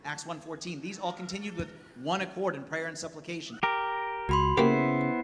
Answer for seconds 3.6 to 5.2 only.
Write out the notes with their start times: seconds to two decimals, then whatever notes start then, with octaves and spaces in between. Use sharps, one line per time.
3.63 G4 A#4
4.29 C#2 F#4 B5 C6
4.57 C#3 A#3 B3 E4 G4 C5 C7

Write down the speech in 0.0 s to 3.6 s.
Acts 1:14. These all continued with one accord in prayer and supplication.